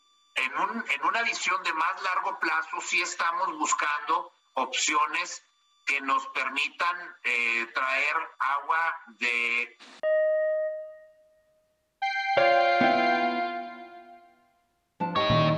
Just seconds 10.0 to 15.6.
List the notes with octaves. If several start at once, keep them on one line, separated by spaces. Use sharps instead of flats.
D#5
G5 C7
F4 C#5 D5 F5
B3 E4
F3 D4 A5
D#4 E4 G4 C#5 G5
A#2 D#3